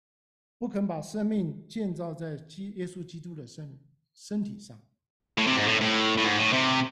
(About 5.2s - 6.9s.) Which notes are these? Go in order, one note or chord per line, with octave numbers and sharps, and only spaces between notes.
A2
C3
G#2
A2
A2
A2
G#2
A2
C3